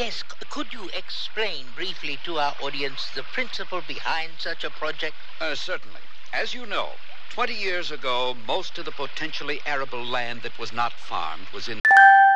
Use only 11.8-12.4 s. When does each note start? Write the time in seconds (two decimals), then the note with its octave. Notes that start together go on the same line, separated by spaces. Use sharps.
11.85 A6
11.91 G5
11.97 G6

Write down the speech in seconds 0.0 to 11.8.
Yes, c- could you explain briefly to our audience the principle behind such a project? Uh, certainly. As you know, 20 years ago, most of the potentially arable land that was not farmed was in